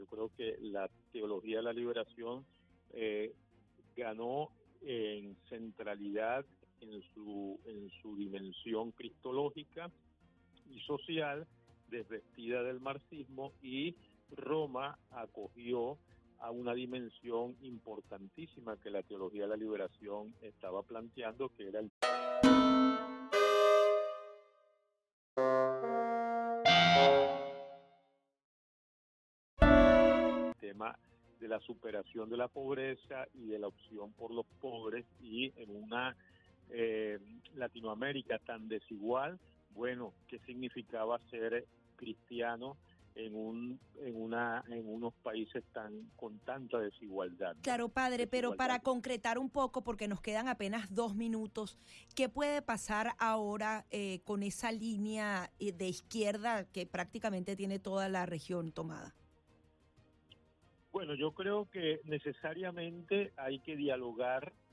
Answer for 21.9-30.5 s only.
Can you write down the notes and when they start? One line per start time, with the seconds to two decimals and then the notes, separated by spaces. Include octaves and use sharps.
22.02 B3 D#5 E5
22.43 A3 C4 D#4 B4
23.33 G#4 C5 D5 D#5
25.37 C3
25.83 A#3
26.66 F5 G5
26.95 C#3
29.62 B3 D4 E4 C#5 E5